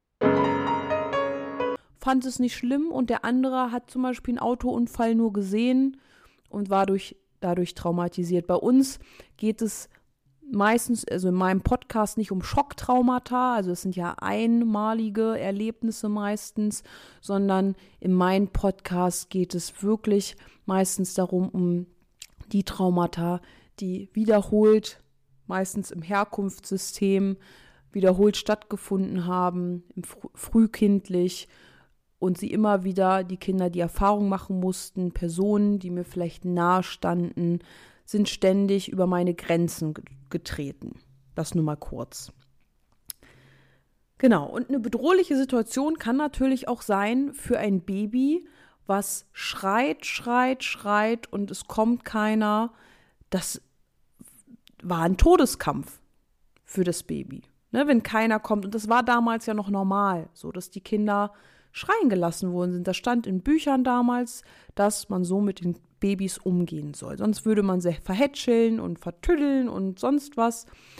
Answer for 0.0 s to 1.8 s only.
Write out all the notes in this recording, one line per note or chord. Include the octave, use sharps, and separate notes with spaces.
F#2 C#3 G#3 B3
B5
A#5
A#5
D#5
C#5
B4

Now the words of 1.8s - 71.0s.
fand es nicht schlimm und der andere hat zum Beispiel einen Autounfall nur gesehen und war durch, dadurch traumatisiert. Bei uns geht es meistens, also in meinem Podcast nicht um Schocktraumata, also es sind ja einmalige Erlebnisse meistens, sondern in meinem Podcast geht es wirklich meistens darum, um die Traumata, die wiederholt, meistens im Herkunftssystem, wiederholt stattgefunden haben, frühkindlich und sie immer wieder, die Kinder, die Erfahrung machen mussten, Personen, die mir vielleicht nahe standen, sind ständig über meine Grenzen getreten. Das nur mal kurz. Genau, und eine bedrohliche Situation kann natürlich auch sein für ein Baby, was schreit, schreit, schreit und es kommt keiner. Das war ein Todeskampf für das Baby. Ne, wenn keiner kommt. Und das war damals ja noch normal, so dass die Kinder schreien gelassen worden sind. Das stand in Büchern damals, dass man so mit den Babys umgehen soll. Sonst würde man sie verhätscheln und vertüddeln und sonst was.